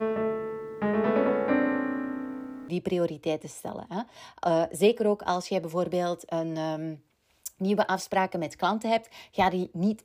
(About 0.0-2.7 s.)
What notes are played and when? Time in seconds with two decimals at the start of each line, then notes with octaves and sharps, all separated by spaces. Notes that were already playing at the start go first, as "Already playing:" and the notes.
Already playing: A3
0.16 A3
0.82 G#3
0.93 A3
1.04 A3 B3
1.16 B3 C#4
1.26 B3 C#4
1.48 C4 D4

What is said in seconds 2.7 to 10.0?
die prioriteiten stellen. Hè? Uh, zeker ook als jij bijvoorbeeld een. Um, nieuwe afspraken met klanten hebt, ga die niet